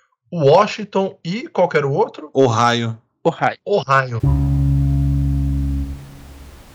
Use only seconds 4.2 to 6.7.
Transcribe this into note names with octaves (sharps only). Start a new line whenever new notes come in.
C#2 C#3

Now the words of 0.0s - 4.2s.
Washington e qualquer outro? Ohio. Ohio. Ohio.